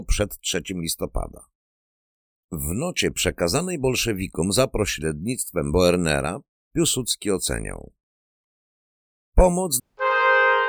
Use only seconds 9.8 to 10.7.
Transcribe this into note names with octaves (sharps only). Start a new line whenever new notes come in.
G#4 A#4 C5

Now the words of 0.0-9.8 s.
przed 3 listopada. W nocie przekazanej bolszewikom za pośrednictwem Boernera Piłsudski oceniał. Pomoc